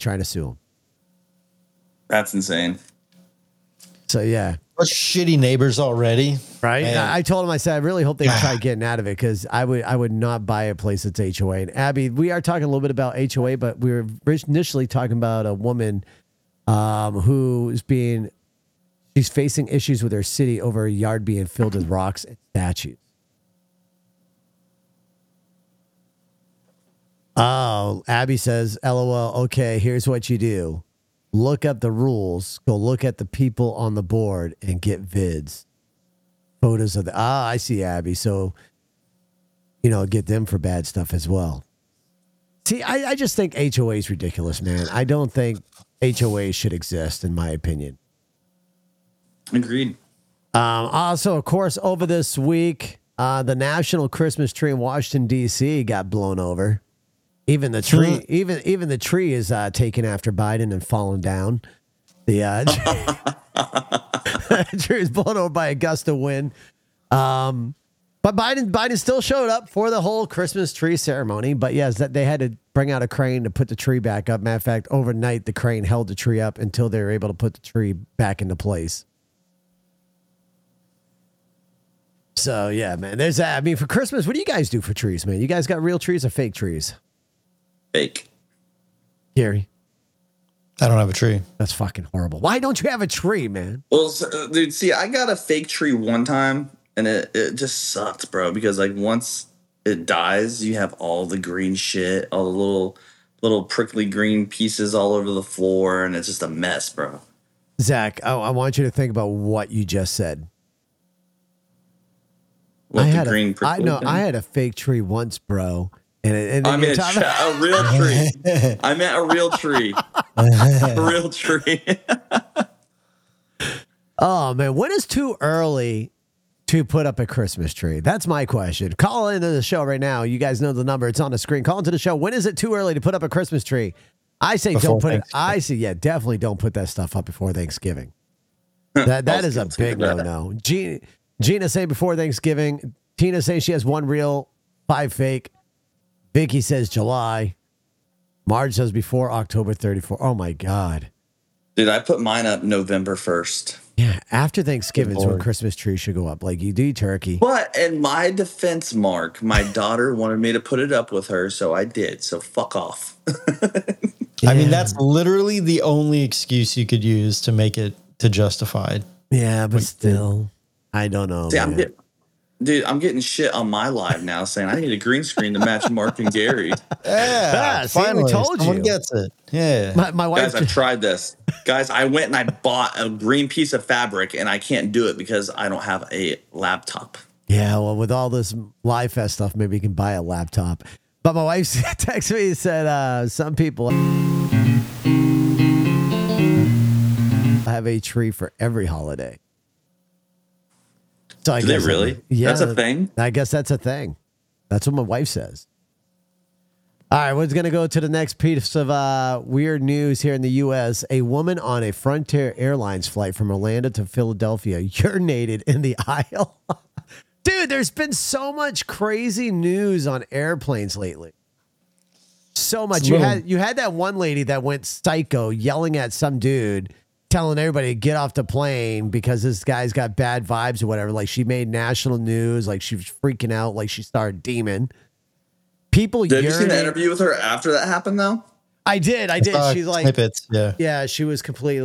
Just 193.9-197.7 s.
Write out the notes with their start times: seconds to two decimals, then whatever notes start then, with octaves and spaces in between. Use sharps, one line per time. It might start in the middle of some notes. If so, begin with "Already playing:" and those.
Already playing: C#3 F3
194.52 A2 C3
194.65 A#2 C#3
195.05 C3 D#3
195.59 C3 D#3
195.85 C#3 F3
196.11 F3 A3
196.29 A3
196.38 D#3 F#3
196.56 A2
196.65 A#2
197.18 A#2
197.31 A2 C3
197.44 A#2 C#3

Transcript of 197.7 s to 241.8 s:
have a tree for every holiday. So I Do they guess- really? Yeah, That's a thing? I guess that's a thing. That's what my wife says. All right, we're going to go to the next piece of uh, weird news here in the U.S. A woman on a Frontier Airlines flight from Orlando to Philadelphia urinated in the aisle. Dude, there's been so much crazy news on airplanes lately. So much. You had you had that one lady that went psycho yelling at some dude, telling everybody to get off the plane because this guy's got bad vibes or whatever. Like she made national news, like she was freaking out, like she started demon. People Did you see the urinate- interview with her after that happened though? I did, I did. Uh, She's like snippets. Yeah. Yeah, she was completely